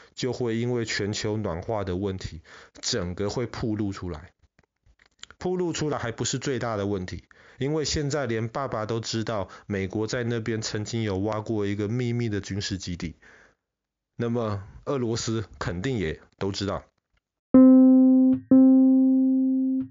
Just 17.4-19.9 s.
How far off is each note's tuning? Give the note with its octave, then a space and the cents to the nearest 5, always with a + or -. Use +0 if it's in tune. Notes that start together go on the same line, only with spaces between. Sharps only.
C4 -15
C4 +5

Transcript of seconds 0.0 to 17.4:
就会因为全球暖化的问题，整个会暴露出来。暴露出来还不是最大的问题，因为现在连爸爸都知道，美国在那边曾经有挖过一个秘密的军事基地，那么俄罗斯肯定也都知道。